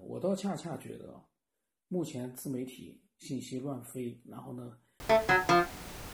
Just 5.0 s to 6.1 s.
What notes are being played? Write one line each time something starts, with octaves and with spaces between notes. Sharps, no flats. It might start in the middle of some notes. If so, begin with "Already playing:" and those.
A3
F#3
F3